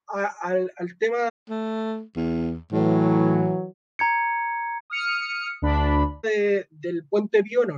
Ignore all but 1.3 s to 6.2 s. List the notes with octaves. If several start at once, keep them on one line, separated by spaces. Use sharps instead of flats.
A3
E2
A2 E3 F#3
A#5 G#6 C#7
D#6 F6 C#7
D2 D4 B5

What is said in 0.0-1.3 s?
al, tema